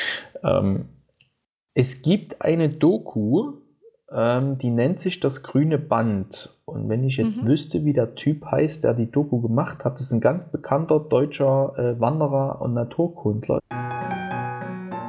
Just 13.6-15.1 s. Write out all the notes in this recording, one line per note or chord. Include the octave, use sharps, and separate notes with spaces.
B2 G#5
G#5
F#3
G5
B2 G#5
F#3
A#2 A5